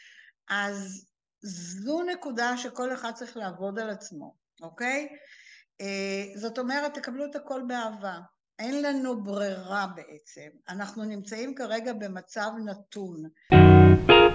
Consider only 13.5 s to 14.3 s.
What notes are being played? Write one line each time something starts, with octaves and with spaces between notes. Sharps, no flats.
F#2 D#3 F#4
F4 G#4 A#4 D#5 A#5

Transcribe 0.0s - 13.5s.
אז זו נקודה שכל אחד צריך לעבוד על עצמו, אוקיי? אה, זאת אומרת, תקבלו את הכל באהבה. אין לנו ברירה בעצם. אנחנו נמצאים כרגע במצב נתון,